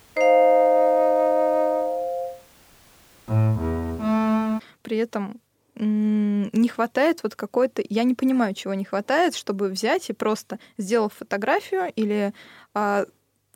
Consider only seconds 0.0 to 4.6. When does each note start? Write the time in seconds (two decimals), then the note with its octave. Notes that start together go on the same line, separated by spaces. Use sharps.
0.17 D#4 C5 F5
3.27 A2
3.59 E2
4.01 A3